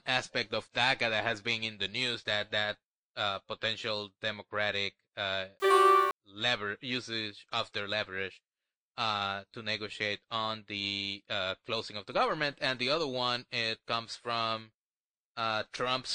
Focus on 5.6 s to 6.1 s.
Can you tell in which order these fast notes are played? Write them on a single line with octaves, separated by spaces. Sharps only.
G4 D5 F#4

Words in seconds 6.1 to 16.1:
lever usage of their leverage uh, to negotiate on the closing of the government, and the other one it comes from uh, Trump's